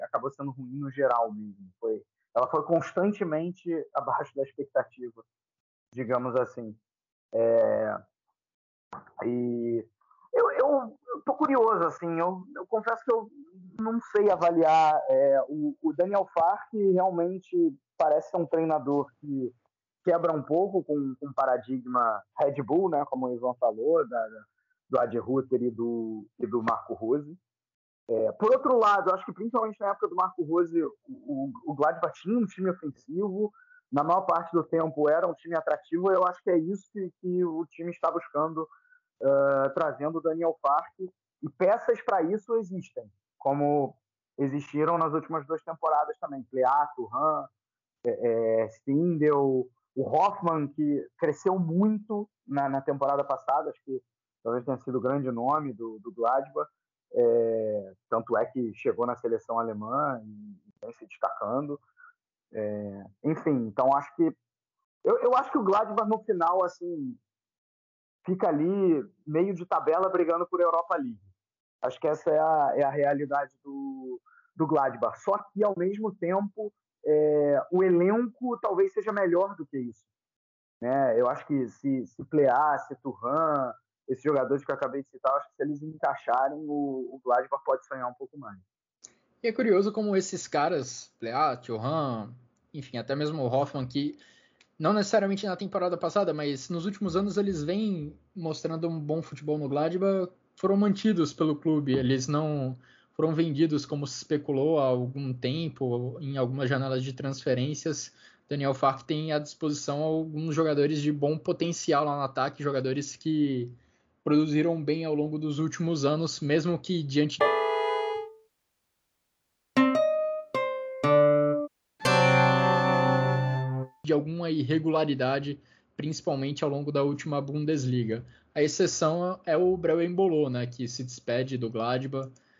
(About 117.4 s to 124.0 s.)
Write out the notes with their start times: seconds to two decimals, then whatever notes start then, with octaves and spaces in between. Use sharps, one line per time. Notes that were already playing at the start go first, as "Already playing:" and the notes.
117.41 G#4 A4 B4 D5 E5
119.77 C4
119.95 D#5
120.54 C5
121.04 D3
122.05 C3 F#3 C4 D4 A5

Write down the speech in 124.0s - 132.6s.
de alguma irregularidade principalmente ao longo da última Bundesliga. A exceção é o Breu Embolo, né, que se despede do Gladbach,